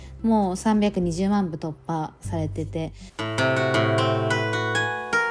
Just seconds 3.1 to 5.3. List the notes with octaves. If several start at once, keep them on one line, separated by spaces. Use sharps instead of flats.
A2
C3
F#4
A2
C4
B4
F#4
G#5
A#4